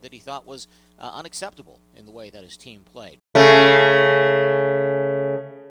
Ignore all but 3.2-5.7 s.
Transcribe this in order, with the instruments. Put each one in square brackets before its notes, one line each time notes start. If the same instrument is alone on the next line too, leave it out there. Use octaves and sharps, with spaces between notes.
[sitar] C#3 A3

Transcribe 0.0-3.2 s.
that he thought was uh, unacceptable in the way that his team played.